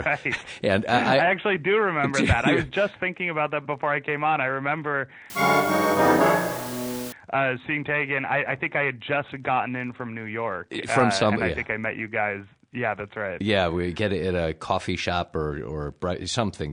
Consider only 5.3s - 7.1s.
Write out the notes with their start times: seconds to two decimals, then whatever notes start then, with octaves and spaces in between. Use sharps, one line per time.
5.36 F#2 D3 G3 G#3 F5 C#6
5.67 G2 F#3 G#3 D#4 C#6
5.95 F2 C#3 E3 G3 B3 D#4
6.19 D#3 F3 D4 E4 G#4 C#5
6.36 B2